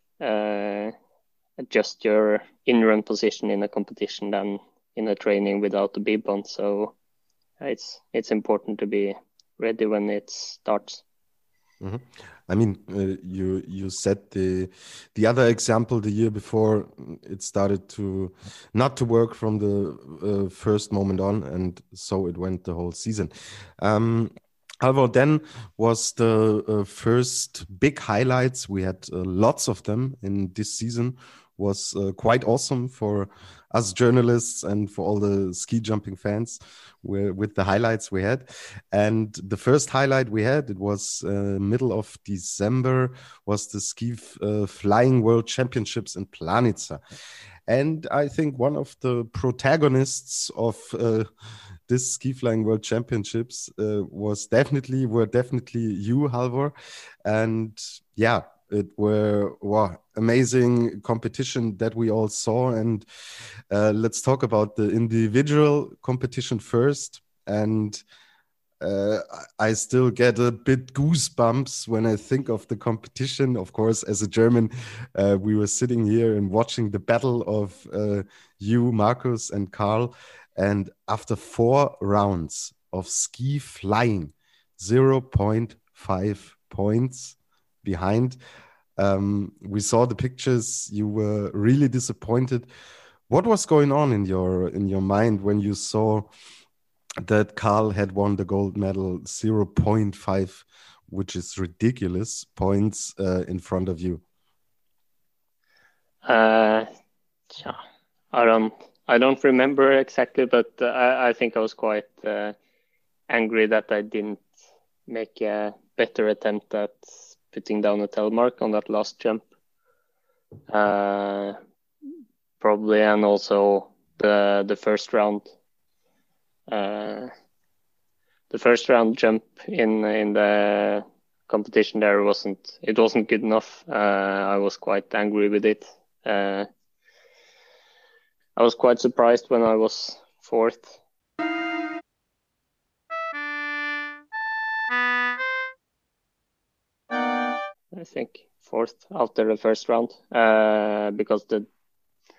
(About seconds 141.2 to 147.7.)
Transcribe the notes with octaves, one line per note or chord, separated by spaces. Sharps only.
D#4 E4 F5
E5
D4
A5
B3
C5
A#3 B3 D#4 D5 F#5 G5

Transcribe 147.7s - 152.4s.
I think fourth after the first round uh, because the